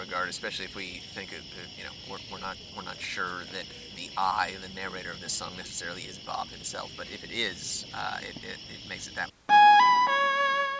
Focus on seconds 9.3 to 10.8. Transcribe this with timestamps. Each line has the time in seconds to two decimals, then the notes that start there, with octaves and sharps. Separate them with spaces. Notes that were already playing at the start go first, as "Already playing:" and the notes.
9.50 G#5
9.80 B5
10.10 C#5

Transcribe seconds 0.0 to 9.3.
regard, especially if we think of uh, you know we're, we're not we're not sure that the I, the narrator of this song, necessarily is Bob himself, but if it is, uh, it, it, it makes it that